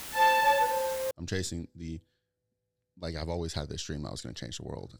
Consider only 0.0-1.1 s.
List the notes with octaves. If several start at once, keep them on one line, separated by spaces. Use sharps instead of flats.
C5 A5
C#5
B4
C5